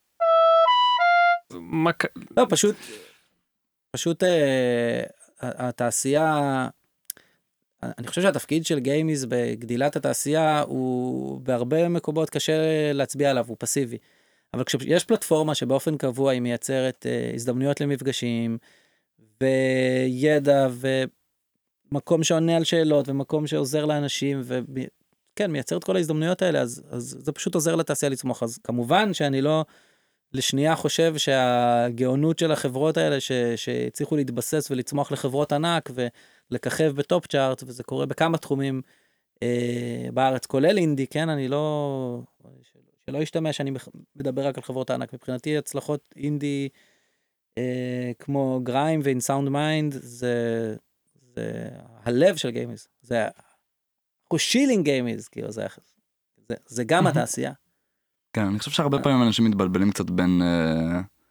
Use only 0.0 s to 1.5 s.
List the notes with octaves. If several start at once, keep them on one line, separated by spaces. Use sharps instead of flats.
E5
B5
F5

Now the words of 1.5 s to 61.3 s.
מה לא, פשוט, פשוט אה, התעשייה, אני חושב שהתפקיד של גיימיז בגדילת התעשייה הוא בהרבה מקומות קשה להצביע עליו, הוא פסיבי. אבל כשיש פלטפורמה שבאופן קבוע היא מייצרת אה, הזדמנויות למפגשים, וידע, ומקום שעונה על שאלות, ומקום שעוזר לאנשים, וכן, מייצר את כל ההזדמנויות האלה, אז, אז זה פשוט עוזר לתעשייה לצמוח. אז כמובן שאני לא לשנייה חושב שהגאונות של החברות האלה, ש, שהצליחו להתבסס ולצמוח לחברות ענק, ולככב ב top chart, וזה קורה בכמה תחומים אה, בארץ, כולל אינדי, כן, אני לא... שלא ישתמע שאני מדבר רק על חברות הענק, מבחינתי הצלחות אינדי אה, כמו Grime ו In Sound Mind זה, זה הלב של GameIS, זה אנחנו שילינג GameIS, כאילו זה, זה, זה גם התעשייה. כן אני חושב שהרבה פעמים אנשים מתבלבלים קצת בין אה,